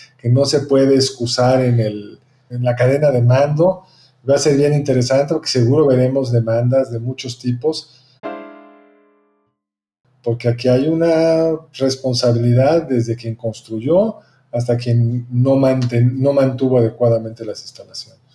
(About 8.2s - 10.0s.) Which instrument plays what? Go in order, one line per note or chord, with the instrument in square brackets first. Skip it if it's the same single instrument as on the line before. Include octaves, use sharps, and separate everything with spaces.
[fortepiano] G#3 D4 E4 C5 F5